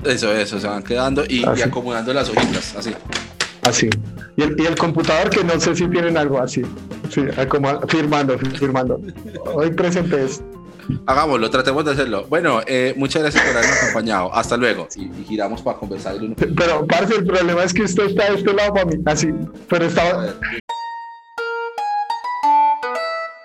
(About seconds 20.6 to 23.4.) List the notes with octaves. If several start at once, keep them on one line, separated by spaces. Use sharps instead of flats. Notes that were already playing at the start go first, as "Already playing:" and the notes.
A#5
A#4
G#5
A#5
B5
D4
B3
E5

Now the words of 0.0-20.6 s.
Eso, eso, se van quedando y, acomodando las hojitas, así. Así. Y el, y el, computador que no sé si tienen algo así. Sí, como firmando, firmando. Hoy presentes. Hagámoslo, tratemos de hacerlo. Bueno, eh, muchas gracias por habernos acompañado. Hasta luego. Y, giramos para conversar. Pero, parce, el problema es que usted está de este lado para mí, así. Pero estaba.